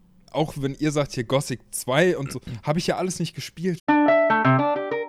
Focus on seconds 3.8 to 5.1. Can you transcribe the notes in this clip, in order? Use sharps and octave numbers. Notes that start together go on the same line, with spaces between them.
D4
E5
A3
C3
D4
G4
A#4